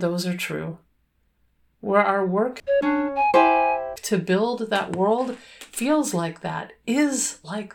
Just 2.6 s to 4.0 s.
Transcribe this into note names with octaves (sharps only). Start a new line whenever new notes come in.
C#5
C#4 D4
G#5
E4 G4 C5 G#5